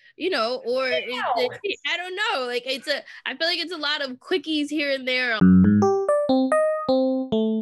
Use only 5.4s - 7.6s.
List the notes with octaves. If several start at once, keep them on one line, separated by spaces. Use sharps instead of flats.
F#2
G#2
G4
D5
C4
D#5
C4
A3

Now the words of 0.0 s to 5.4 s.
You know, or it, I don't know. Like it's a, I feel like it's a lot of quickies here and there, a